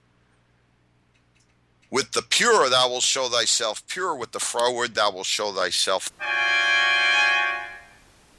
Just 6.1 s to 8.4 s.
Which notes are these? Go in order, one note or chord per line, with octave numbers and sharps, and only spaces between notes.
C#4 F4 F#4 D5 G5 G#5